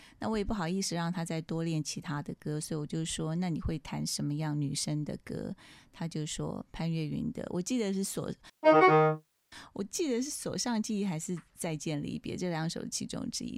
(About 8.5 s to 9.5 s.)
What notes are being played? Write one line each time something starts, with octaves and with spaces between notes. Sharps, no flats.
D#4
D#3
F#4
D#3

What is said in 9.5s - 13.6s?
我记得是所上记忆还是再见离别这两首其中之一。